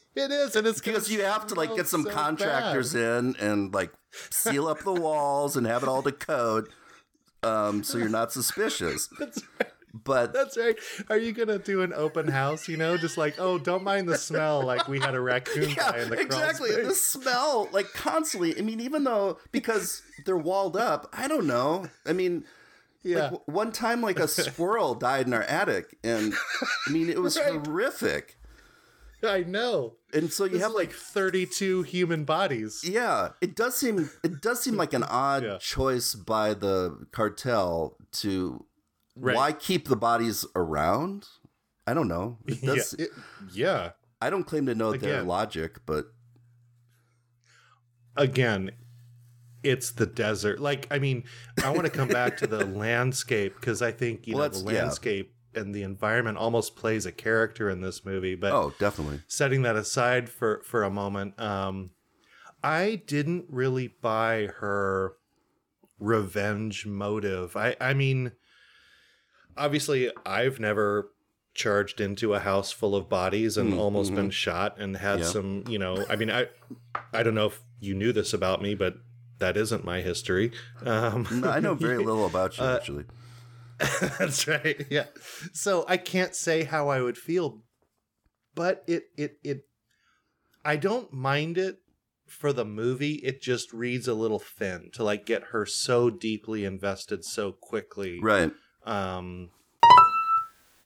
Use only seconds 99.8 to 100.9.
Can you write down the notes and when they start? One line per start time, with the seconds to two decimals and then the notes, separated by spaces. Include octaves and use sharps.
99.83 A#5
99.90 B5
99.98 E6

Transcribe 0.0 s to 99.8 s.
it is, and it's because you have to like get some so contractors bad. in and like seal up the walls and have it all to code, um, so you're not suspicious. That's right. But That's right. Are you gonna do an open house? You know, just like, oh, don't mind the smell. Like we had a raccoon guy in the exactly. space. The smell, like constantly. I mean, even though because they're walled up, I don't know. I mean, Yeah, like, one time, like a squirrel died in our attic, and I mean, it was Right. horrific. I know. And so you You have have like 32 human bodies. Yeah, it does seem it does seem like an odd Yeah. choice by the cartel to Right. why keep the bodies around. I don't know. Yeah, it- yeah. I don't claim to know their logic, but Again, it's the desert. Like, I mean, I want to come back to the landscape because I think you Well, know the that's- yeah. landscape and the environment almost plays a character in this movie. But oh, definitely. setting that aside for for a moment um i didn't really buy her revenge motive i i mean obviously i've never charged into a house full of bodies and mm, almost mm-hmm. been shot and had some you know i mean i i don't know if you knew this about me but that isn't my history um No, I know very little about you uh, actually. That's right. Yeah. So I can't say how I would feel, but it it it I don't mind it for the movie. It just reads a little thin to like get her so deeply invested so quickly. Right. Um